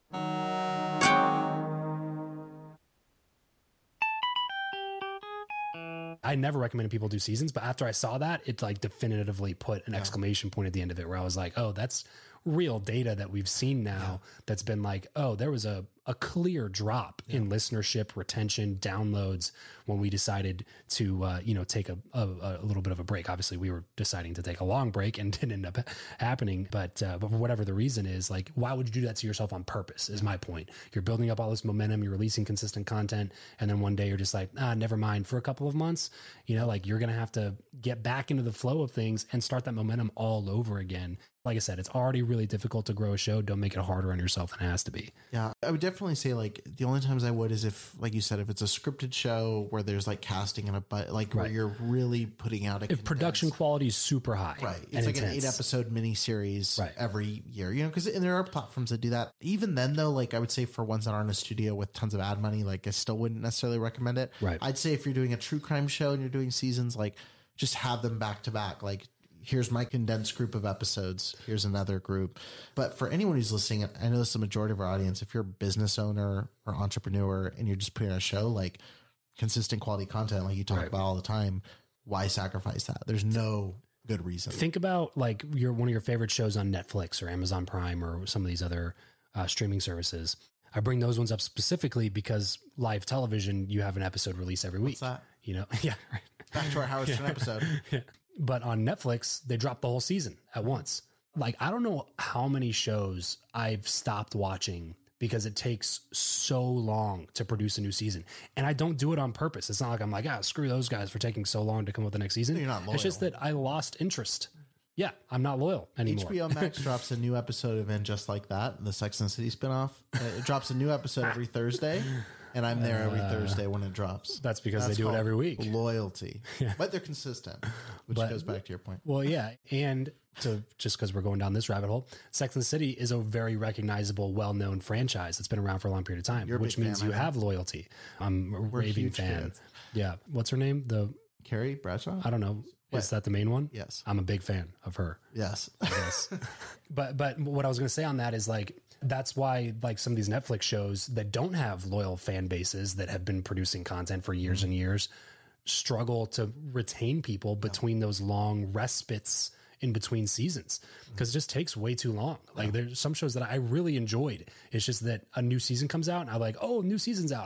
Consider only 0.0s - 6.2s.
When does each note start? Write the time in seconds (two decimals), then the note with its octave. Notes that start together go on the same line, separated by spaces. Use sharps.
0.13 D#3 F#3
1.01 G#3 C4 C#5 F#5 G5 D6
4.02 A5
4.23 B5
4.36 B5
4.49 G5
4.73 G4
5.02 G4
5.23 G#4
5.50 G#5
5.74 E3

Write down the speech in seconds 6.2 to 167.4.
I never recommended people do seasons, but after I saw that, it like definitively put an exclamation point at the end of it where I was like, oh, that's real data that we've seen now that's been like, oh, there was a, a clear drop in listenership, retention, downloads when we decided to, uh, you know, take a, a, a little bit of a break. Obviously, we were deciding to take a long break and didn't end up happening. But, uh, but for whatever the reason is, like, why would you do that to yourself on purpose? Is my point. You're building up all this momentum, you're releasing consistent content, and then one day you're just like, ah, never mind. For a couple of months, you know, like you're going to have to get back into the flow of things and start that momentum all over again. Like I said, it's already really difficult to grow a show. Don't make it harder on yourself than it has to be. Yeah, I would definitely say like the only times I would is if, like you said, if it's a scripted show where there's like casting and a but like where you're really putting out a If production quality is super high, Right. It's like an eight episode miniseries Right. every year, you know, because and there are platforms that do that. Even then, though, like I would say for ones that aren't a studio with tons of ad money, like I still wouldn't necessarily recommend it. Right. I'd say if you're doing a true crime show and you're doing seasons, like just have them back to back. Like, here's my condensed group of episodes. Here's another group. But for anyone who's listening, I know this is the majority of our audience. If you're a business owner or entrepreneur and you're just putting on a show, like consistent quality content, like you talk about all the time, why sacrifice that? There's no good reason. Think about like your one of your favorite shows on Netflix or Amazon Prime or some of these other uh, streaming services. I bring those ones up specifically because live television, you have an episode release every week. that? You know, yeah. Right. back to our Howard Stern episode. But on Netflix, they drop the whole season at once. Like, I don't know how many shows I've stopped watching because it takes so long to produce a new season. And I don't do it on purpose. It's not like I'm like, ah, screw those guys for taking so long to come up with the next season. You're not loyal. It's just that I lost interest. Yeah, I'm not loyal anymore. HBO Max drops a new episode of And Just Like That, the Sex and the City spinoff. It drops a new episode every Thursday, and I'm there every Thursday when it drops. Uh, That's because they do it every week. Loyalty, but they're consistent, which goes back to your point. Well, yeah, and to just because we're going down this rabbit hole, Sex and the City is a very recognizable, well-known franchise that's been around for a long period of time, which means fan, you have loyalty. I'm a raving huge fan. fans. Yeah, what's her name? The Carrie Bradshaw. I don't know. Is that the main one? Yes. I'm a big fan of her. yes, Yes. but but what I was going to say on that is like that's why like some of these Netflix shows that don't have loyal fan bases that have been producing content for years and years struggle to retain people between those long respites in between seasons mm-hmm. because it just takes way too long. Like there's some shows that I really enjoyed. It's just that a new season comes out and I'm like, oh, new season's out,